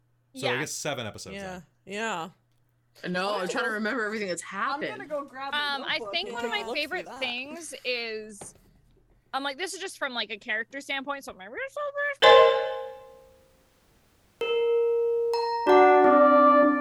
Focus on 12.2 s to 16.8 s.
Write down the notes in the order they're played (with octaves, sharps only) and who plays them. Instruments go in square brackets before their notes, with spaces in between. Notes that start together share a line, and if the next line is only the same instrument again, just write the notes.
[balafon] A#4 C5 C#5 D#5 G#5 C6
[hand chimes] A#4
A#5
[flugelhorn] D4 [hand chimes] F#4 F#5
[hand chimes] C4 [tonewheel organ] D4 [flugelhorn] D5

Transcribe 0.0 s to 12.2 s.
So yeah. I guess seven episodes. Yeah, then. yeah. No, I'm trying to remember everything that's happened. I'm gonna go grab. Um, I think one of my favorite things is, I'm like, this is just from like a character standpoint, so maybe it's so this,